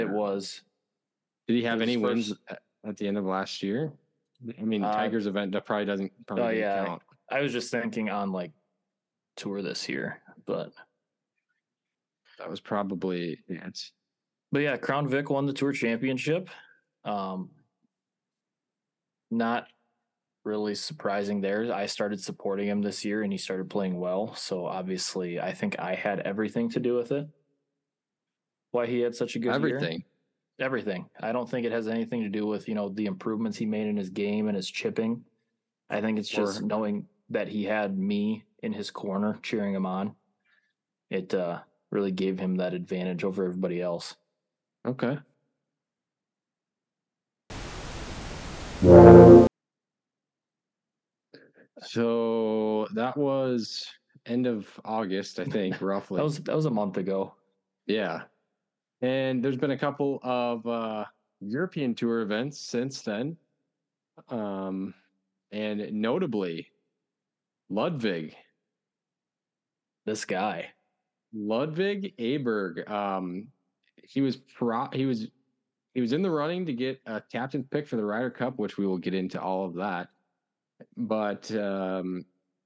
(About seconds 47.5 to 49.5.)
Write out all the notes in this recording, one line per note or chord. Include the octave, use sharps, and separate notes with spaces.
F2 A#2 F3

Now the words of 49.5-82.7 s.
So that was end of August, I think, roughly. That was that was a month ago. yeah. And there's been a couple of uh, European tour events since then. Um, and notably, Ludvig, This guy. Ludvig Aberg. Um, he was pro- he was he was in the running to get a captain pick for the Ryder Cup, which we will get into all of that. But um,